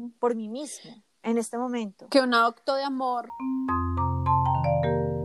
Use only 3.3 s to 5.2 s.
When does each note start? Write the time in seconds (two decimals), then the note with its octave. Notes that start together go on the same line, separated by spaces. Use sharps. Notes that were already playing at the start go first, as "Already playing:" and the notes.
Already playing: A#5
3.40 C4
3.68 F2 C6 D#6
3.97 C3 A#5 D6
4.26 C3 A5 C6
4.45 G5 A#5
4.55 D#3
4.64 D5 F5
4.83 A#3 G4 A#4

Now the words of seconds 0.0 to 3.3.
por mí mismo en este momento? Que un acto de amor.